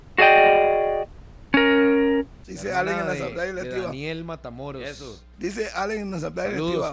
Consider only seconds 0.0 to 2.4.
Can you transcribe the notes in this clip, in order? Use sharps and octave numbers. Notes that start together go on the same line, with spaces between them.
F#4 G#4 D5 D#5 G5
C#4 A#4